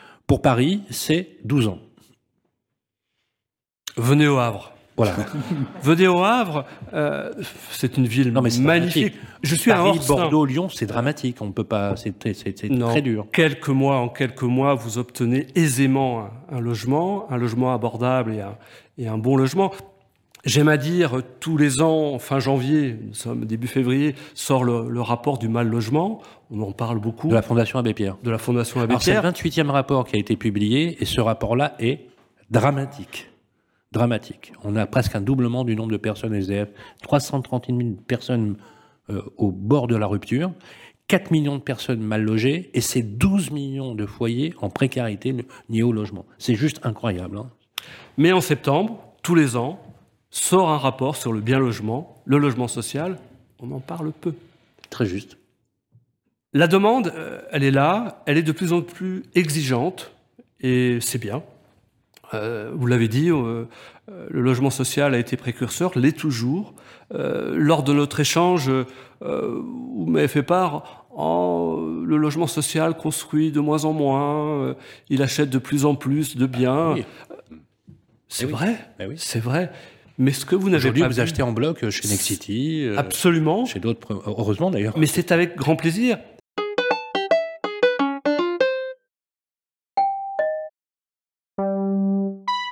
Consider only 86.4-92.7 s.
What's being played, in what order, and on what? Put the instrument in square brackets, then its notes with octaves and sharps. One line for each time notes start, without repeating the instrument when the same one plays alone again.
[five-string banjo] G#4
B4
A5
G4
E5
G#4
B4
C#4
D4
F4
C5
[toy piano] G5
D#5
[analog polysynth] G3
B5